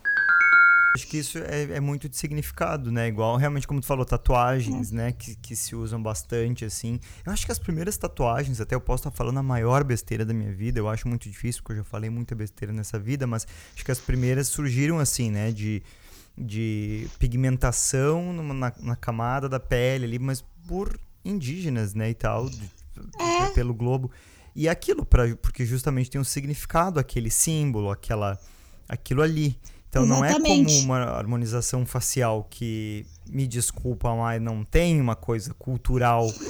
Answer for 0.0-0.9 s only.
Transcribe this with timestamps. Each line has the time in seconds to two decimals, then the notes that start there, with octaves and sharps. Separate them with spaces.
0.05 G#6
0.17 G6
0.29 F6
0.41 C#7
0.52 F6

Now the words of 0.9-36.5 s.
acho que isso é, é, muito de significado, né? Igual realmente como tu falou, tatuagens, é. né? Que, que se usam bastante, assim. Eu acho que as primeiras tatuagens, até eu posso estar falando a maior besteira da minha vida, eu acho muito difícil, porque eu já falei muita besteira nessa vida, mas acho que as primeiras surgiram assim, né? De, de pigmentação na, na camada da pele ali, mas por indígenas, né, e tal, de, é. pelo globo. E aquilo, pra, porque justamente tem um significado, aquele símbolo, aquela, aquilo ali. Então Exatamente. não é como uma harmonização facial que, me desculpa, mas não tem uma coisa cultural